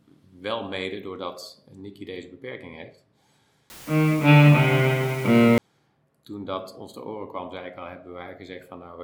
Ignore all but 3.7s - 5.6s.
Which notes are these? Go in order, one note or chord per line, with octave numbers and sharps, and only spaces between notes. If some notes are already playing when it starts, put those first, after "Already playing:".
D#3
D3
C3
A#2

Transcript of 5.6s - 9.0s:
Toen dat ons te oren kwam, zei ik al, hebben wij gezegd van nou, we